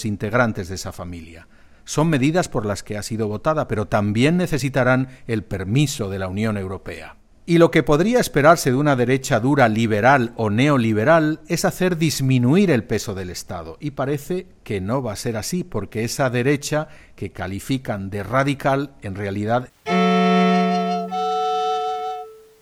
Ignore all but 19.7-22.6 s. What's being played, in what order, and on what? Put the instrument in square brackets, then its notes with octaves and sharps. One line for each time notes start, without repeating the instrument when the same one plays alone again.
[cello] F#3 A4 [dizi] F5
[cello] A4 [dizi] F#5